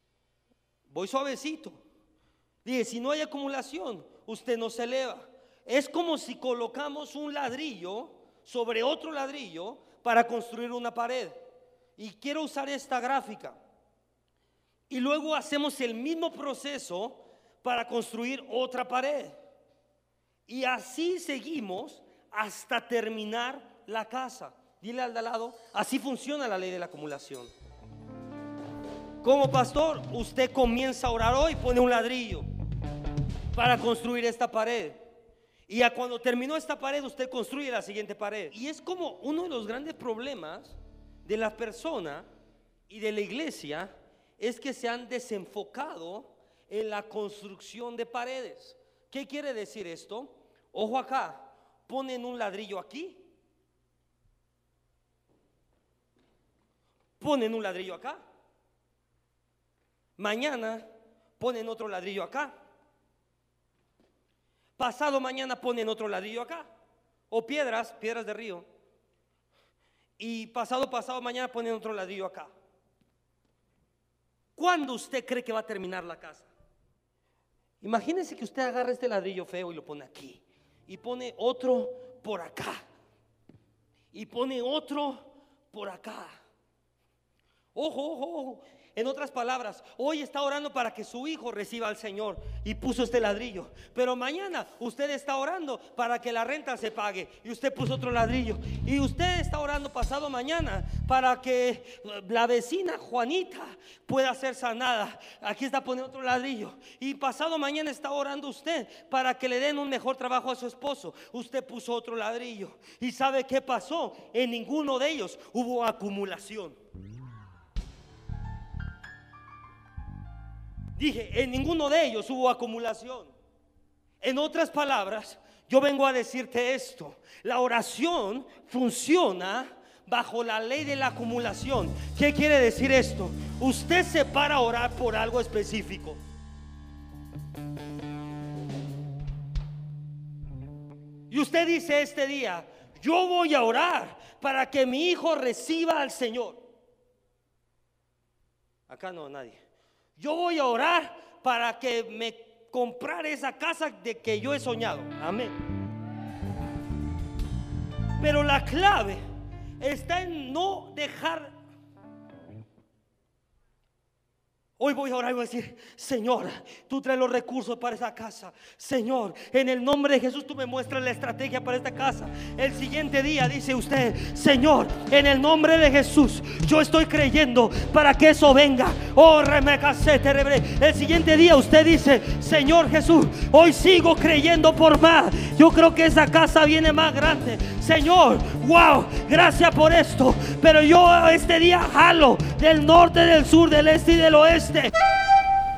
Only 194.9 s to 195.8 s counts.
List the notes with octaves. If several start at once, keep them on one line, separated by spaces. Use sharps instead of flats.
E5
G5